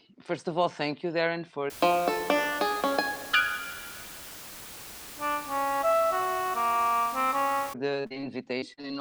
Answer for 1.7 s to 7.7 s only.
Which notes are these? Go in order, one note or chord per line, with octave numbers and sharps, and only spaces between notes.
F3
A4
D4
G#4
C#4
G#5
D#6 F6 F#6 G#6 D7
D4
C#4
E5
F#4
A#3
C4
C#4